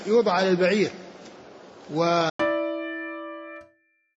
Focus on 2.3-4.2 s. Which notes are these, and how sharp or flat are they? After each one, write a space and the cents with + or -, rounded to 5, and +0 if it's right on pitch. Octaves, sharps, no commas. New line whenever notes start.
E4 -10 D5 +0